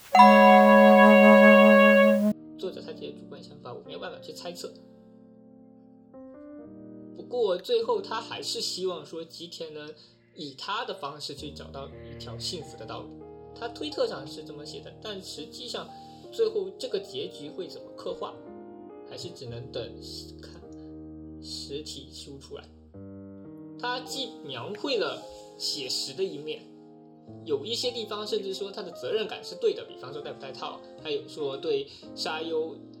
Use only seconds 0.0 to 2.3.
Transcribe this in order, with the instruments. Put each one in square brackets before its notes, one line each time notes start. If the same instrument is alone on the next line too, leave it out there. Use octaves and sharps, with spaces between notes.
[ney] G#3 [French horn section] C#5 [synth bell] F#5 B5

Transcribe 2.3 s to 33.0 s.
作者他自己的主观想法，我没有办法去猜测。不过最后他还是希望说吉田能以他的方式去找到一条幸福的道路。他推特上是这么写的，但实际上最后这个结局会怎么刻画，还是只能等看实体书出来。他既描绘了写实的一面，有一些地方甚至说他的责任感是对的，比方说戴不戴套，还有说对沙优